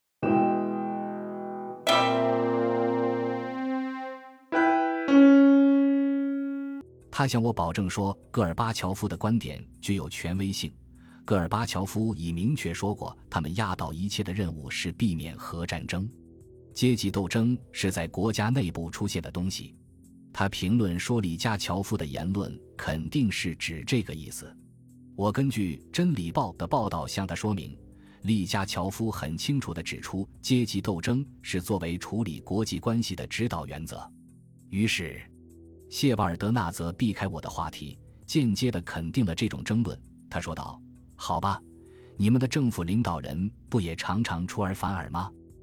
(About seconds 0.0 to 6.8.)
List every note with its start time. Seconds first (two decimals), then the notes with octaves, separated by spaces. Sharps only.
0.22 B2 E3 G#3 G5 E7
1.87 A#2 G3 C4 E5
4.52 E4 B4 G5 F#6
5.08 C#4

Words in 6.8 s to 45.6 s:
他向我保证说，戈尔巴乔夫的观点具有权威性，戈尔巴乔夫已明确说过，他们压倒一切的任务是避免核战争。阶级斗争是在国家内部出现的东西。他评论说，李加乔夫的言论肯定是指这个意思。我根据《真理报》的报道向他说明，利加乔夫很清楚地指出，阶级斗争是作为处理国际关系的指导原则。于是，谢瓦尔德纳则避开我的话题，间接地肯定了这种争论。他说道：“好吧，你们的政府领导人不也常常出尔反尔吗？